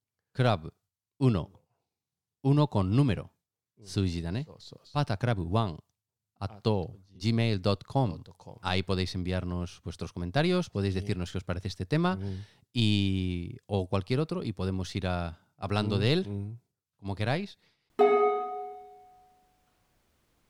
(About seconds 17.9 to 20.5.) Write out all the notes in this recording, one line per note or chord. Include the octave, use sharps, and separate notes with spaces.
G#4 F#5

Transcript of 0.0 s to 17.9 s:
クラブ1、1 con número、うん数字だね。そうそうそう。パタクラブ1 at gmail.com. com. Ahí podéis enviarnos vuestros comentarios, podéis decirnos qué os parece este tema y, o cualquier otro y podemos ir a- hablando de él como queráis.